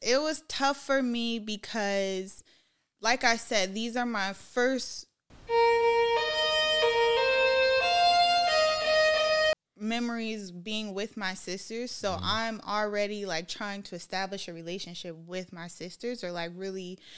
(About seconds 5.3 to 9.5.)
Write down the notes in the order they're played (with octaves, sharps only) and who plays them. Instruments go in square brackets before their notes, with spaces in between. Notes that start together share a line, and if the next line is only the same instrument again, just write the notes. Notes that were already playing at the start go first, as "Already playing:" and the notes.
[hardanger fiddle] A#4
A#4
D#5
A#4
C5
F5
D#5
D#5
D#5